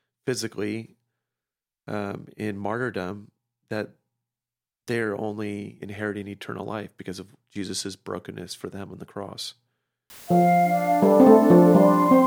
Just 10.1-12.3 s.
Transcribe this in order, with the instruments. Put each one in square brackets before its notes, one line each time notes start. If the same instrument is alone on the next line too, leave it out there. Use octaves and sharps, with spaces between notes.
[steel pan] F3 [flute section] F5
[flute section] D4
[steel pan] G3 [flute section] A4
[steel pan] C4
A3
[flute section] D4
[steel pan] F3
[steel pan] G3 [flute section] C6
[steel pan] C4 [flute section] C5